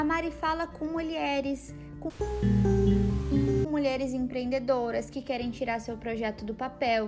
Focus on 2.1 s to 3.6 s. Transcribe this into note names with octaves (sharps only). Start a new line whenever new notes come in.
B1 G#4
A#2 G3
B1 G4
A#2 G3
C#2
B2 G#3 C#4
G4